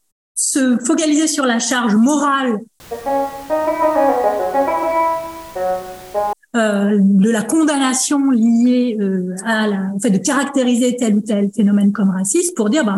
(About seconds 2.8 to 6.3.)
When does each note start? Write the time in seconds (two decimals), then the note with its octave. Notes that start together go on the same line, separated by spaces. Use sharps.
2.91 A#3
3.06 C#4
3.50 D#4
3.67 E4
3.82 D#4
3.96 C#4
4.09 B3
4.24 G#3
4.39 F#3
4.54 C#4
4.68 E4
4.83 E4
5.56 F#3
6.14 G#3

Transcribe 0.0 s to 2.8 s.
se focaliser sur la charge morale